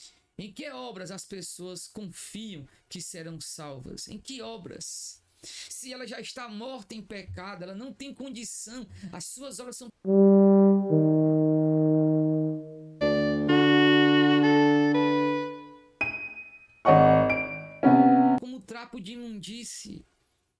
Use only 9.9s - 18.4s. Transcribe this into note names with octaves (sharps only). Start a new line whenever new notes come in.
G3
D#3
D2 D5
D3 F#4
A4
B4
D#7
G#1 C#5 D#5 F#5 C#6
D7
C3 B3 C#4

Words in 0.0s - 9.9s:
Em que obras as pessoas confiam que serão salvas? Em que obras? Se ela já está morta em pecado, ela não tem condição, as suas obras são